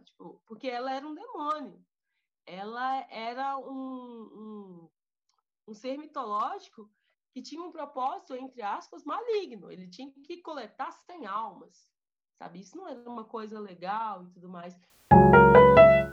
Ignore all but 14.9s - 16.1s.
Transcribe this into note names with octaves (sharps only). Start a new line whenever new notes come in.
C#2 C#3 F#3 G#5
A#4
B4
E5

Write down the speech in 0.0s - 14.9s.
Tipo, porque ela era um demônio. Ela era um, um, um ser mitológico que tinha um propósito, entre aspas, maligno. Ele tinha que coletar 100 almas, sabe? Isso não era uma coisa legal e tudo mais.